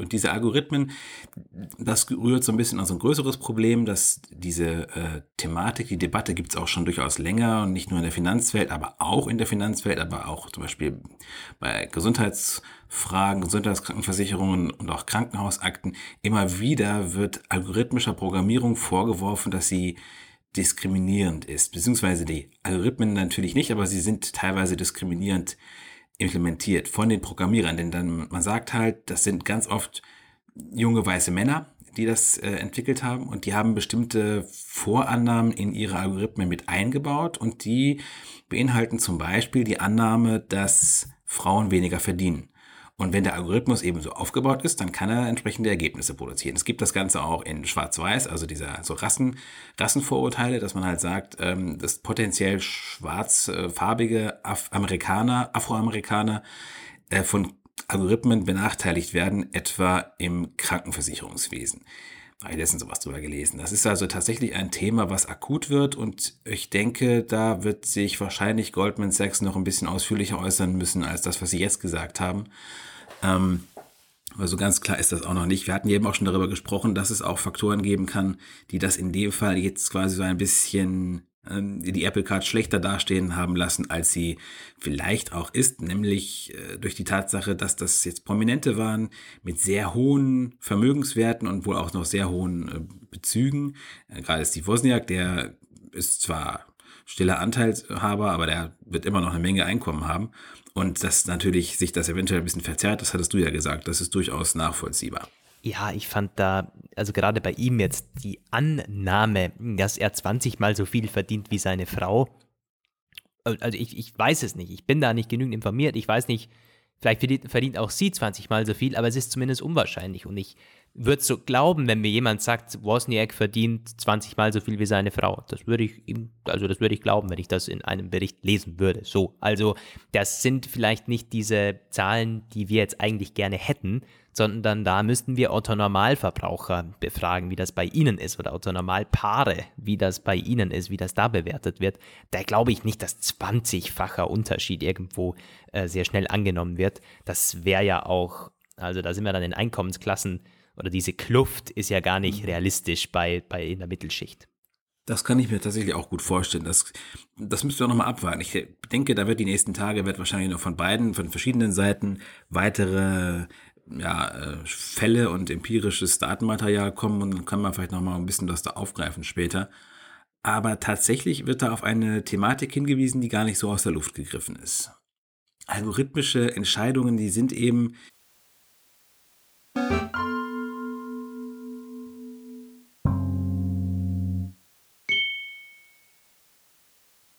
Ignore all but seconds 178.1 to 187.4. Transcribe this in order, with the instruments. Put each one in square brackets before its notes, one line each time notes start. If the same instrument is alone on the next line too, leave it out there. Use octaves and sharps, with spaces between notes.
[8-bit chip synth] B3 [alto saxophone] C#4
[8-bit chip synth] E2 A3 E6 [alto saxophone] G4
[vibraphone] B3 A4 [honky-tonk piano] C6 F6
[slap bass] F#2 C#3 C4
[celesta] C#7 G7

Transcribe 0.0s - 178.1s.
Und diese Algorithmen, das rührt so ein bisschen an so ein größeres Problem, dass diese äh, Thematik, die Debatte gibt es auch schon durchaus länger und nicht nur in der Finanzwelt, aber auch in der Finanzwelt, aber auch zum Beispiel bei Gesundheitsfragen, Gesundheitskrankenversicherungen und auch Krankenhausakten. Immer wieder wird algorithmischer Programmierung vorgeworfen, dass sie diskriminierend ist, beziehungsweise die Algorithmen natürlich nicht, aber sie sind teilweise diskriminierend implementiert von den Programmierern, denn dann man sagt halt, das sind ganz oft junge weiße Männer, die das äh, entwickelt haben. Und die haben bestimmte Vorannahmen in ihre Algorithmen mit eingebaut. Und die beinhalten zum Beispiel die Annahme, dass Frauen weniger verdienen. Und wenn der Algorithmus eben so aufgebaut ist, dann kann er entsprechende Ergebnisse produzieren. Es gibt das Ganze auch in Schwarz-Weiß, also dieser so Rassen, Rassenvorurteile, dass man halt sagt, ähm, dass potenziell schwarzfarbige Af Amerikaner, Afroamerikaner äh, von Algorithmen benachteiligt werden, etwa im Krankenversicherungswesen. Habe ich letztens sowas drüber gelesen. Das ist also tatsächlich ein Thema, was akut wird und ich denke, da wird sich wahrscheinlich Goldman Sachs noch ein bisschen ausführlicher äußern müssen als das, was sie jetzt gesagt haben. Ähm, aber so ganz klar ist das auch noch nicht. Wir hatten eben auch schon darüber gesprochen, dass es auch Faktoren geben kann, die das in dem Fall jetzt quasi so ein bisschen ähm, die Apple Card schlechter dastehen haben lassen, als sie vielleicht auch ist, nämlich äh, durch die Tatsache, dass das jetzt Prominente waren mit sehr hohen Vermögenswerten und wohl auch noch sehr hohen äh, Bezügen. Äh, gerade Steve Wozniak, der ist zwar stiller Anteilshaber, aber der wird immer noch eine Menge Einkommen haben. Und dass natürlich sich das eventuell ein bisschen verzerrt, das hattest du ja gesagt, das ist durchaus nachvollziehbar. Ja, ich fand da, also gerade bei ihm jetzt die Annahme, dass er 20 mal so viel verdient wie seine Frau. Also ich, ich weiß es nicht, ich bin da nicht genügend informiert, ich weiß nicht, vielleicht verdient, verdient auch sie 20 mal so viel, aber es ist zumindest unwahrscheinlich und ich würde so glauben, wenn mir jemand sagt, Wozniak verdient 20 Mal so viel wie seine Frau. Das würde ich ihm, also das würde ich glauben, wenn ich das in einem Bericht lesen würde. So, also das sind vielleicht nicht diese Zahlen, die wir jetzt eigentlich gerne hätten, sondern da müssten wir Autonormalverbraucher befragen, wie das bei ihnen ist oder Autonormalpaare, wie das bei ihnen ist, wie das da bewertet wird. Da glaube ich nicht, dass 20-facher Unterschied irgendwo äh, sehr schnell angenommen wird. Das wäre ja auch, also da sind wir dann in Einkommensklassen oder diese Kluft ist ja gar nicht mhm. realistisch bei, bei in der Mittelschicht. Das kann ich mir tatsächlich auch gut vorstellen. Das, das müsst ihr nochmal abwarten. Ich denke, da wird die nächsten Tage, wird wahrscheinlich noch von beiden, von verschiedenen Seiten weitere ja, äh, Fälle und empirisches Datenmaterial kommen und dann kann man vielleicht nochmal ein bisschen das da aufgreifen später. Aber tatsächlich wird da auf eine Thematik hingewiesen, die gar nicht so aus der Luft gegriffen ist algorithmische Entscheidungen, die sind eben,